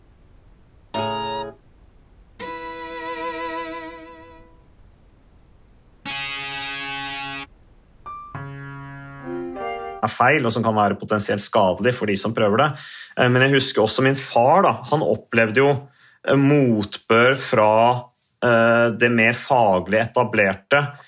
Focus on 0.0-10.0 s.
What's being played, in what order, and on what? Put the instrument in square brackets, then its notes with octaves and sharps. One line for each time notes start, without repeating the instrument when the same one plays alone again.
[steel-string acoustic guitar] A2 C#3 G#4 [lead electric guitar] A#5
[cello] E4 B4
[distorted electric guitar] C#4 G#4
[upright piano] D6
C#3
[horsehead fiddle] C4 F4
[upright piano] A#3 D5 [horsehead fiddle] G4 F5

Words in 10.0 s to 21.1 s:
er, feil, og som kan være potensielt skadelig for de som prøver det. Eh, men jeg husker også min far. da, Han opplevde jo motbør fra det mer faglig etablerte